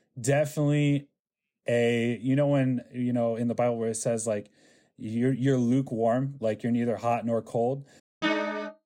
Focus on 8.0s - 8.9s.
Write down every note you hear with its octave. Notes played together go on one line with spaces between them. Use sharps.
G#3 D4 D#4